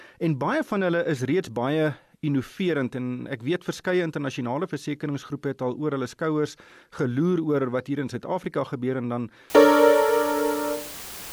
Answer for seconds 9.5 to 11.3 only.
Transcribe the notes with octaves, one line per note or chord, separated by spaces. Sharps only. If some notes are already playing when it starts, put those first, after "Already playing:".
D4 A4 A#4 C#5 D5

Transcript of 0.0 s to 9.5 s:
en baie van hulle is reeds baie innoverend en ek weet verskeie internasionale versekeringsgroepe het al oor hulle skouers geloer oor wat hier in Suid-Afrika gebeur en dan